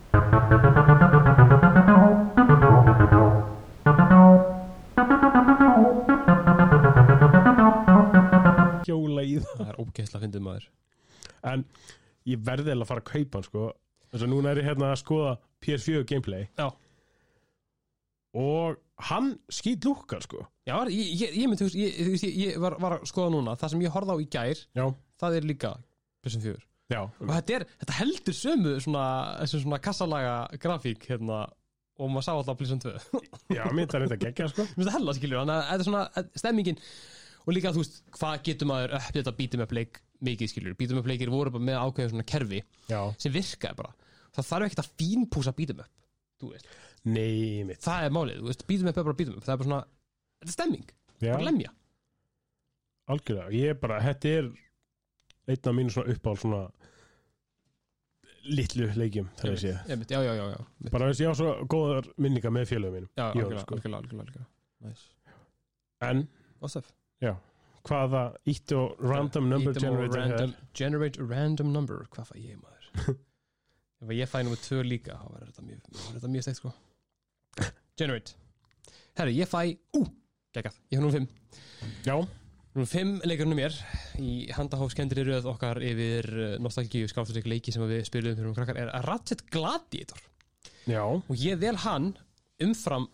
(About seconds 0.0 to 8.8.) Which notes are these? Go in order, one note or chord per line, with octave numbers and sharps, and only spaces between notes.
G#2
A2
A2
C#3
D3
D3
F3
D3
C#3
B2
C#3
F3
F#3
G#3
F#3
G#3
B3
D3
C#3
A2
B2
A2
G#2
G#2
A2
G#2
D3
F3
F#3
B3
C#4
C#4
B3
C#4
C#4
B3
A3
B3
C#4
F3
F3
F3
D3
C#3
B2
C#3
D3
F#3
B3
A3
F#3
G#3
F#3
F#3
F3
F3